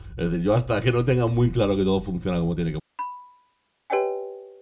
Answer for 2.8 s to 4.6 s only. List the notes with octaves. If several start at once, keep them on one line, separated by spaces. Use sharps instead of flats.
B5
G4 B4 C#5 D#5 G5 G#5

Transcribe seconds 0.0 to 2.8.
Es decir, yo hasta que no tenga muy claro que todo funciona como tiene que